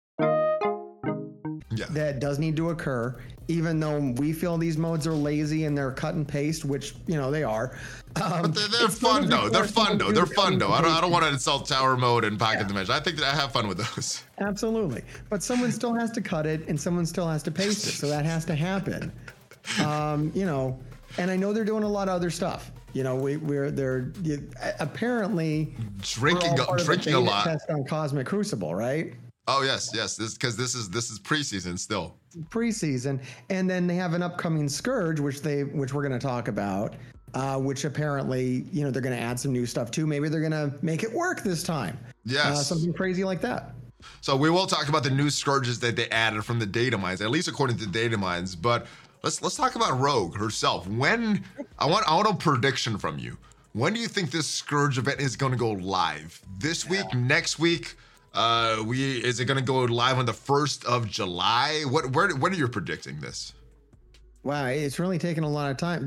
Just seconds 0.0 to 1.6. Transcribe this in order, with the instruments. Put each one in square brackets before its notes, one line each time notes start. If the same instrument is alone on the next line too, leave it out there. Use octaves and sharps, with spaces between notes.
[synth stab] D#3 A#3 F4 [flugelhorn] D#5
[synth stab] G#3 F4 G#4
C3 D#3 G#3
D#3